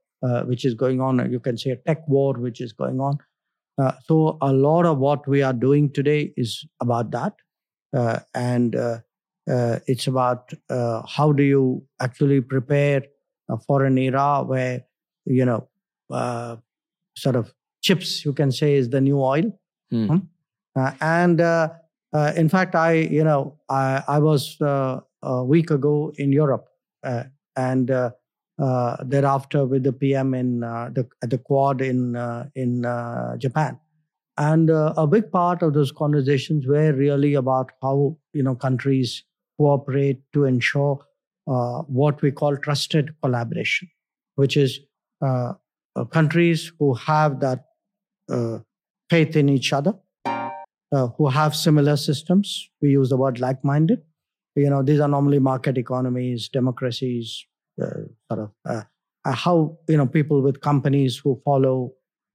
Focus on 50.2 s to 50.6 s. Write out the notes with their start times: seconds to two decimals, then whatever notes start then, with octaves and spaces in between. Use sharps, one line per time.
50.25 A#2 G3 C#4 F4 G5 A#5